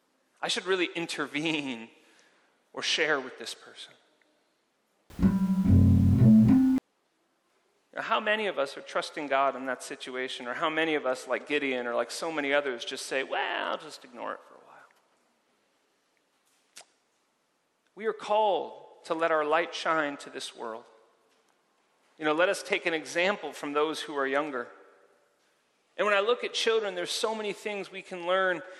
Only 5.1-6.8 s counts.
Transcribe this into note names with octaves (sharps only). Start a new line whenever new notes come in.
F#3 G3
F1 F#2
A#2 A3
C4 D4